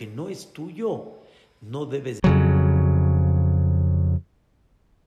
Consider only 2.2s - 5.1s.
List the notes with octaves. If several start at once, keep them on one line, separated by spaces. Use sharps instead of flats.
F2 C#3 F#3